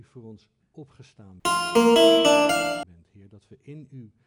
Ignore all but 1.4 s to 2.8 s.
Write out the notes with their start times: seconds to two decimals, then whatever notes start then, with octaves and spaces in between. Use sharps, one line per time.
1.45 F4
1.75 A#3
1.96 E4
2.25 D4
2.49 F5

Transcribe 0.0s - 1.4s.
voor ons opgestaan